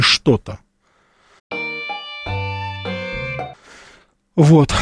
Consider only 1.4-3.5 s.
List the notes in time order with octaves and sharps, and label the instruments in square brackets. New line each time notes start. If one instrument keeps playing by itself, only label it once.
[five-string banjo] D#3 A#3 [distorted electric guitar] D5
[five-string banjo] G#5
[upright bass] G2 C4 [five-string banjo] B4 F#5 [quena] A5
[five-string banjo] F#3 B3 [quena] C5
[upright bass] D2 C3
[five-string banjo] F#5